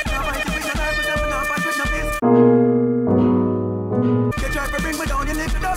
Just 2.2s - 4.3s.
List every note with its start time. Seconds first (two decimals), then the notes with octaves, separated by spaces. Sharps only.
2.22 B2 A#3 F4 G#4
3.07 G#2 F#3 B3
3.90 A#2 G#3 B3